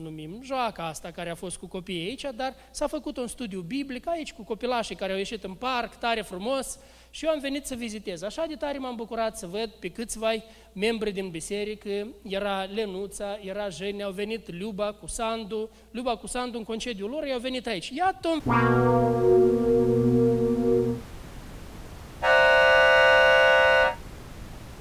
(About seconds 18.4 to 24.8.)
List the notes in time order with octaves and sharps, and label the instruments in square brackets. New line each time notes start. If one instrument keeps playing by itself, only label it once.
[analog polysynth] B2 A#3
[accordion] C5 D5 E5 F#5 G#5 A#5